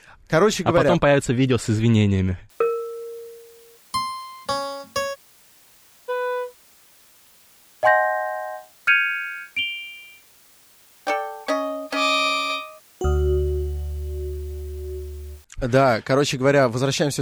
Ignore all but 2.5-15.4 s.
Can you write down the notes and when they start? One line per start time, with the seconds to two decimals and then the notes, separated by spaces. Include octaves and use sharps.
2.60 A#4
3.94 C6
4.49 C#4
4.96 C#5
6.09 B4
7.83 D#5 F#5 G#5 C6 G6 A#6
8.87 F6 G6 G#6 C#7 D#7 F7
9.57 D7 F7 G7
11.07 A4 D5 G5
11.48 C#4 D#5
11.92 C#4 D#5 D6
13.01 D2 F#4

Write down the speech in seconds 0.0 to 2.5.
Короче А говоря, потом появится видео с извинениями.